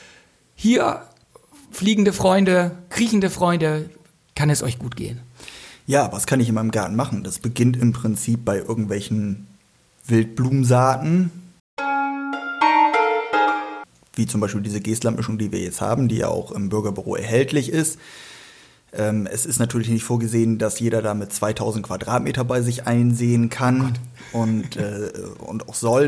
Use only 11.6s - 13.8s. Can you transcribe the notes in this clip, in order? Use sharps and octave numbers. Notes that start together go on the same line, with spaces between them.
C#4
F5
D4 D#4 A#5 C#6
A4 A#4 F5
D#4 G#4 C5 F6
D6